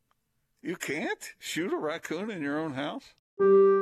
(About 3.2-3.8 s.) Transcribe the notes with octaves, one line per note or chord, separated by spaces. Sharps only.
G3 G4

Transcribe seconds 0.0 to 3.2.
You can't shoot a raccoon in your own house.